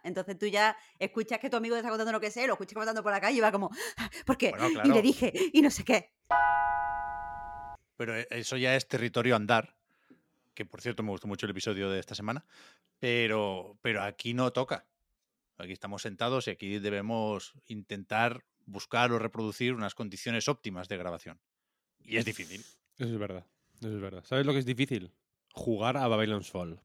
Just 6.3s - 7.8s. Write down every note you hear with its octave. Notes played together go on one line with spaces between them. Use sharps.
F5 G#5 B5 D#6 F#6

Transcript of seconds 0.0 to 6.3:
Entonces tú ya escuchas que tu amigo te está contando lo que sé, lo escuchas contando por la calle y va como, "Ah, porque Bueno, y le dije, y no sé qué.